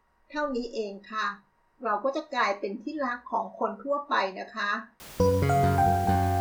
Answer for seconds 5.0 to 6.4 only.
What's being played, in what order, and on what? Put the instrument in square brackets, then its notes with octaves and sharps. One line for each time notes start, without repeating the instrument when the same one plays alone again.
[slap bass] F#2 [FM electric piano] B4
[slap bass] C#3
[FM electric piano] F5
[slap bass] F#2
[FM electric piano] G5
[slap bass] F#2
[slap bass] F#2 [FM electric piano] G5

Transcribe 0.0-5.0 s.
เท่านี้เองค่ะเราก็จะกลายเป็นที่รักของคนทั่วไปนะคะ